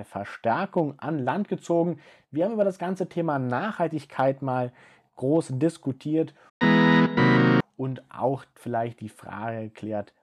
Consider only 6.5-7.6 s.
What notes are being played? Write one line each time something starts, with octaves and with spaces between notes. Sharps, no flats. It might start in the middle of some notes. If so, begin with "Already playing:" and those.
E3 G#3 B3 A#5
C3 D#3 F#3 A#3 B5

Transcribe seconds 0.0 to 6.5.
Verstärkung an Land gezogen. Wir haben über das ganze Thema Nachhaltigkeit mal groß diskutiert